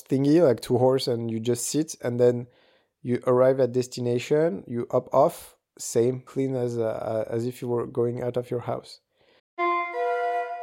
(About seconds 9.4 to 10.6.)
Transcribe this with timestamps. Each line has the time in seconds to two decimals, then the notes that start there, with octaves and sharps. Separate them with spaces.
9.58 F4
9.93 B4 F5